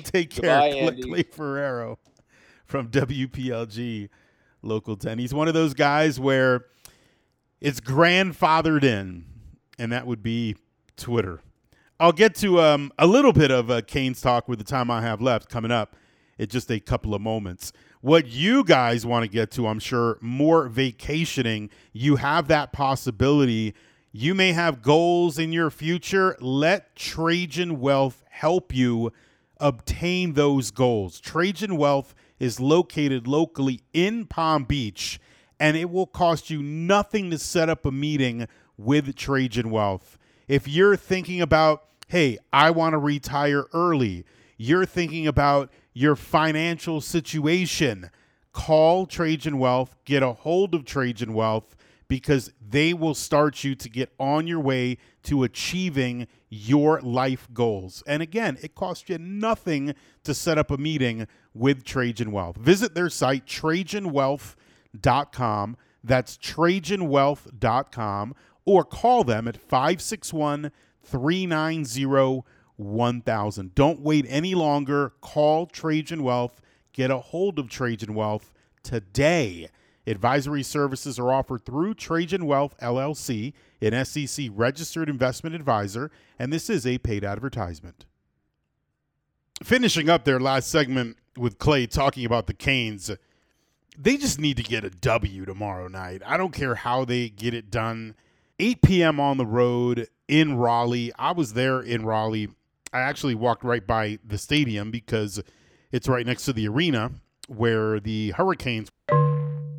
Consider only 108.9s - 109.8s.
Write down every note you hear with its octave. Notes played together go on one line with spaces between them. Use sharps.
D3 D5